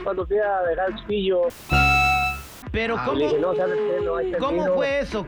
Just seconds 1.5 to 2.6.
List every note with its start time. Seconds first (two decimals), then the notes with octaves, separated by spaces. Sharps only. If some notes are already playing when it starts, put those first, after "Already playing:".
1.72 C#2 F#5 E6 F6